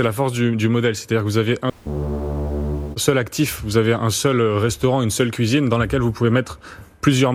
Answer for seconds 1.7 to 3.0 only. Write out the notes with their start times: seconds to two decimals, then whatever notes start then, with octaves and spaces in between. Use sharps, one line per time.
1.86 D2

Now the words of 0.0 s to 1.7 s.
la force du, du modèle. C'est-à-dire que vous avez un